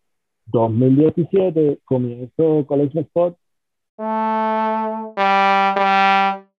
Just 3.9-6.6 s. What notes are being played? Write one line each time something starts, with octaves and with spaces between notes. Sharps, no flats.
A3
G3
G3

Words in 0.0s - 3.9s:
2017 comienzo Collection Spot